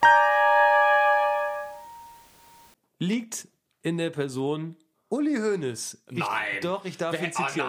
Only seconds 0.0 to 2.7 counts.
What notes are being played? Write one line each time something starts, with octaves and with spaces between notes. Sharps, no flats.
D5 G#5 A#5 G6